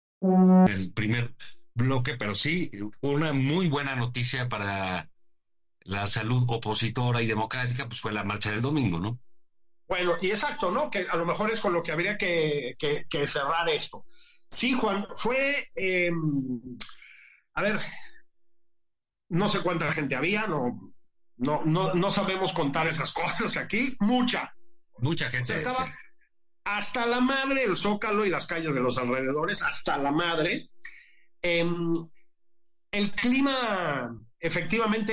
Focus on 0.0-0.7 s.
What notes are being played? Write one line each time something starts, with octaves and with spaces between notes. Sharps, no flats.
F#3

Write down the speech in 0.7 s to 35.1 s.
el primer bloque, pero sí, una muy buena noticia para la salud opositora y democrática, pues fue la marcha del domingo, ¿no? Bueno, y exacto, ¿no? Que a lo mejor es con lo que habría que, cerrar esto. Sí, Juan, fue, em, a ver, no sé cuánta gente había, no, no, no, no sabemos contar esas cosas aquí, mucha. Mucha gente. estaba, hasta la madre el Zócalo y las calles de los alrededores, hasta la madre. Em, el clima efectivamente